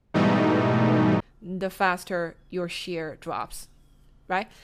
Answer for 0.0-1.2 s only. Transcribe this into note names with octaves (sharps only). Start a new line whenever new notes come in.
G#2 B2 E3 G3 A3 D#4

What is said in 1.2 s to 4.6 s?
the faster your share drops, right?